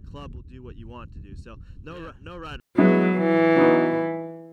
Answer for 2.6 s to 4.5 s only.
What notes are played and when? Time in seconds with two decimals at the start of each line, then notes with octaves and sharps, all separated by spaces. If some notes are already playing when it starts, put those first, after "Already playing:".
2.78 F#3 G#3 B3 E4
3.17 E3
3.56 F#3 B3 D#4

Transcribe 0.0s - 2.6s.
club will do what you want to do. So no, Yeah. no right